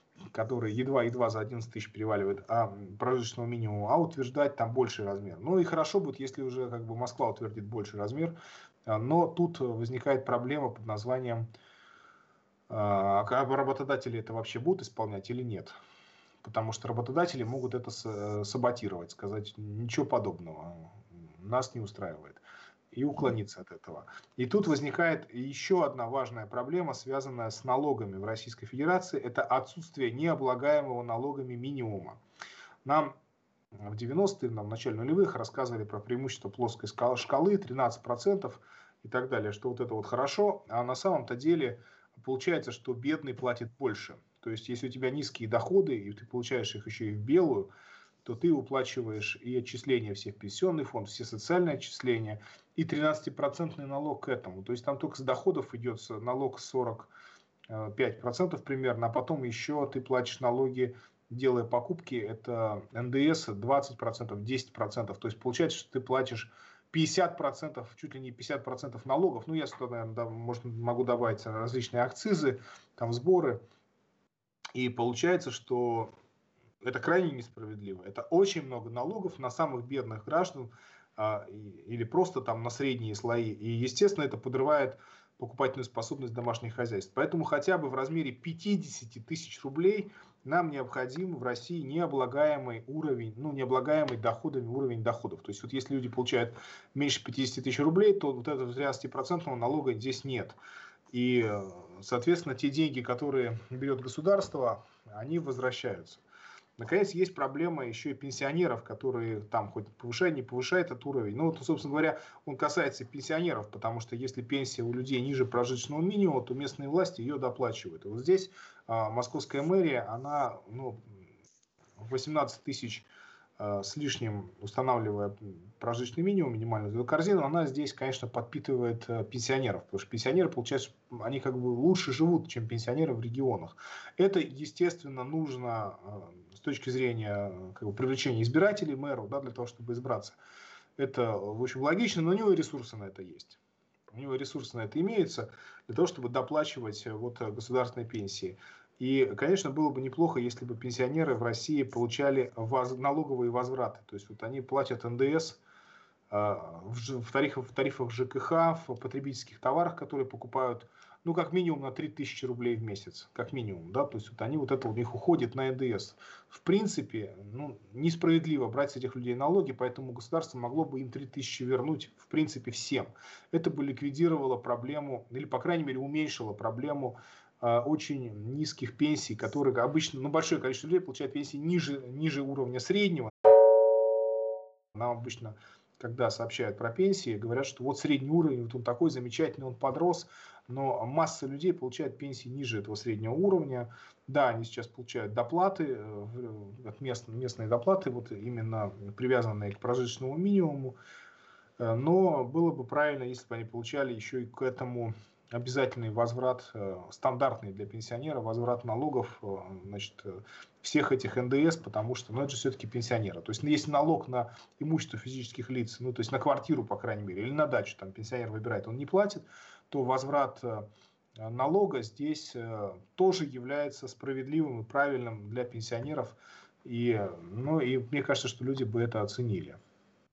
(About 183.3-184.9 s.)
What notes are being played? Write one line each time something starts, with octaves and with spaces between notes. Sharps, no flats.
A4 C#5 D5 F#5 A#5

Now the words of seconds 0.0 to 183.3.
который едва-едва за 11 тысяч переваливает, а прожиточного минимума, а утверждать там больший размер. Ну и хорошо будет, если уже как бы Москва утвердит больший размер, а, но тут возникает проблема под названием а работодатели это вообще будут исполнять или нет? Потому что работодатели могут это саботировать, сказать ничего подобного, нас не устраивает и уклониться от этого. И тут возникает еще одна важная проблема, связанная с налогами в Российской Федерации. Это отсутствие необлагаемого налогами минимума. Нам в 90-е, в начале нулевых рассказывали про преимущество плоской шкалы, 13% и так далее, что вот это вот хорошо, а на самом-то деле получается, что бедный платит больше. То есть, если у тебя низкие доходы, и ты получаешь их еще и в белую, то ты уплачиваешь и отчисления всех пенсионный фонд, все социальные отчисления, и 13% налог к этому. То есть там только с доходов идет налог 45% примерно, а потом еще ты платишь налоги, делая покупки, это НДС 20%, 10%. То есть получается, что ты платишь 50%, чуть ли не 50% налогов. Ну, я сюда, наверное, да, может, могу добавить различные акцизы, там сборы. И получается, что это крайне несправедливо. Это очень много налогов на самых бедных граждан а, или просто там на средние слои. И, естественно, это подрывает покупательную способность домашних хозяйств. Поэтому хотя бы в размере 50 тысяч рублей нам необходим в России необлагаемый уровень, ну, необлагаемый доходами уровень доходов. То есть вот если люди получают меньше 50 тысяч рублей, то вот этого 13% налога здесь нет. И, соответственно, те деньги, которые берет государство, они возвращаются. Наконец, есть проблема еще и пенсионеров, которые там хоть повышает, не повышает этот уровень. Ну, вот, собственно говоря, он касается пенсионеров, потому что если пенсия у людей ниже прожиточного минимума, то местные власти ее доплачивают. И вот здесь а, московская мэрия, она ну, 18 тысяч Э, с лишним, устанавливая прожиточный минимум, минимальную корзину, она здесь, конечно, подпитывает э, пенсионеров, потому что пенсионеры, получается, они как бы лучше живут, чем пенсионеры в регионах. Это, естественно, нужно э, с точки зрения как бы, привлечения избирателей мэру, да, для того, чтобы избраться. Это, в общем, логично, но у него ресурсы на это есть. У него ресурсы на это имеются для того, чтобы доплачивать вот государственные пенсии. И, конечно, было бы неплохо, если бы пенсионеры в России получали воз, налоговые возвраты. То есть вот они платят НДС э, в, в, тарифах, в тарифах ЖКХ, в потребительских товарах, которые покупают, ну, как минимум на 3000 рублей в месяц. Как минимум, да, то есть вот они вот это у них уходит на НДС. В принципе, ну, несправедливо брать с этих людей налоги, поэтому государство могло бы им 3000 вернуть, в принципе, всем. Это бы ликвидировало проблему, или, по крайней мере, уменьшило проблему очень низких пенсий, которые обычно, ну, большое количество людей получает пенсии ниже, ниже уровня среднего.